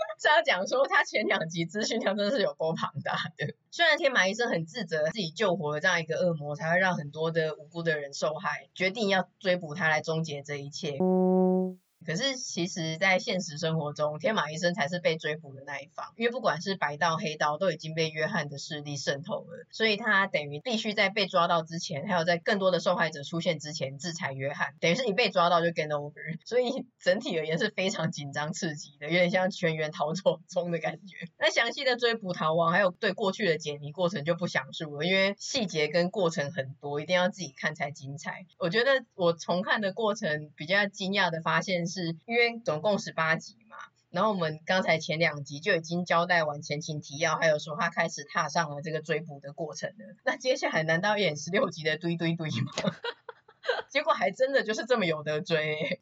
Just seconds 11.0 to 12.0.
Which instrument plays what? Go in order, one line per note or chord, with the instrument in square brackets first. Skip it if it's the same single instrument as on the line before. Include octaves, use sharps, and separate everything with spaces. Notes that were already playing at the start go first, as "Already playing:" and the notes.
Already playing: [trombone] F#3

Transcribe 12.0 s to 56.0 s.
可是其实，在现实生活中，天马医生才是被追捕的那一方，因为不管是白道黑道，都已经被约翰的势力渗透了，所以他等于必须在被抓到之前，还有在更多的受害者出现之前制裁约翰。等于是你被抓到就 game over，所以整体而言是非常紧张刺激的，有点像全员逃走中的感觉。那详细的追捕逃亡，还有对过去的解谜过程就不详。述了，因为细节跟过程很多，一定要自己看才精彩。我觉得我重看的过程比较惊讶的发现是，因为总共十八集嘛，然后我们刚才前两集就已经交代完前情提要，还有说他开始踏上了这个追捕的过程了。那接下来难道演十六集的堆堆堆吗？结果还真的就是这么有得追。